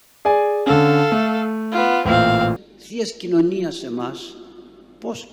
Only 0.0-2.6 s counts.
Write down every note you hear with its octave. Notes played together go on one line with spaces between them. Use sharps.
G#4 D5 G#5
D3 C#4 A4 F5
A3
B3 F4
A1 A#2 C4 F5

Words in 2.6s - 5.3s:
Θείας Κοινωνίας σε μας πως